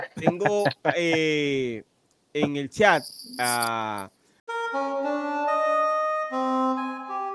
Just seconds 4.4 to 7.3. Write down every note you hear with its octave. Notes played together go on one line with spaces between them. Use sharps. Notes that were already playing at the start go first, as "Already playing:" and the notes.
A#4
C#4
D4
D#5
C4
G#5
G4